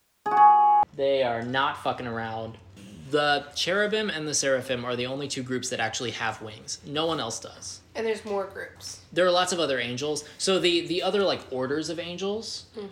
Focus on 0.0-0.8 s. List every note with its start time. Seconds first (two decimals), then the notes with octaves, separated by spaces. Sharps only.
0.26 G#4
0.31 F#4
0.37 G#4